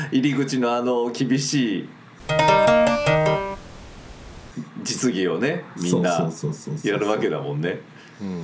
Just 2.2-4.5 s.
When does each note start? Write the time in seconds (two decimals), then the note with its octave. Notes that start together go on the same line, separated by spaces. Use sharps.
2.29 D#3
2.39 D#4
2.48 G3
2.67 A#3
2.87 D4
3.06 D#3
3.26 G3